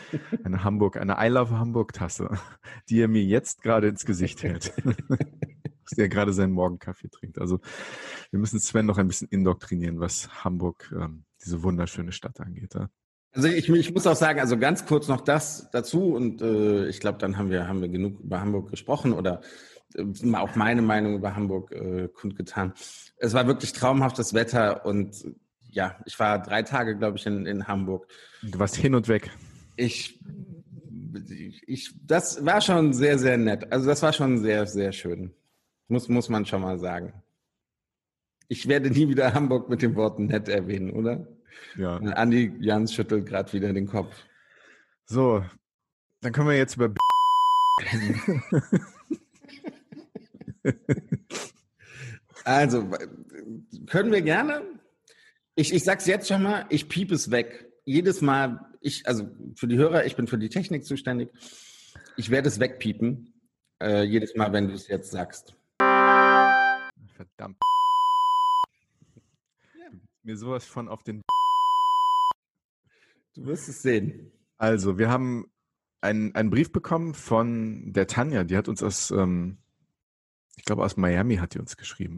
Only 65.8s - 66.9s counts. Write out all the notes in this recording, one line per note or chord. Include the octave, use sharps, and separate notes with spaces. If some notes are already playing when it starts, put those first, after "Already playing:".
Already playing: G3 C4 G4
G5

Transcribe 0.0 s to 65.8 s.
Eine Hamburg, eine I Love Hamburg-Tasse, die er mir jetzt gerade ins Gesicht hält. Dass er gerade seinen Morgenkaffee trinkt. Also wir müssen Sven noch ein bisschen indoktrinieren, was Hamburg, ähm, diese wunderschöne Stadt angeht. Ja? Also ich, ich muss auch sagen, also ganz kurz noch das dazu und äh, ich glaube, dann haben wir haben wir genug über Hamburg gesprochen oder äh, auch meine Meinung über Hamburg äh, kundgetan. Es war wirklich traumhaftes Wetter und ja, ich war drei Tage, glaube ich, in, in Hamburg. Du warst hin und weg. Ich, ich, das war schon sehr, sehr nett. Also das war schon sehr, sehr schön. Muss, muss man schon mal sagen. Ich werde nie wieder Hamburg mit dem Wort nett erwähnen, oder? Ja. Und Andi Jans schüttelt gerade wieder den Kopf. So, dann können wir jetzt über also, können wir gerne. Ich, ich sag's jetzt schon mal, ich piep es weg. Jedes Mal, ich, also für die Hörer, ich bin für die Technik zuständig. Ich werde es wegpiepen. Äh, jedes Mal, wenn du es jetzt sagst.